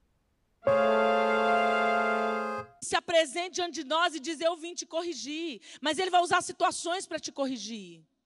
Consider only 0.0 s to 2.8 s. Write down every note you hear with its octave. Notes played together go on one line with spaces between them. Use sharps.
A3 G#4 C5 C#5 F5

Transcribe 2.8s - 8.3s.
se apresente diante de nós e diz: Eu vim te corrigir. Mas Ele vai usar situações para te corrigir.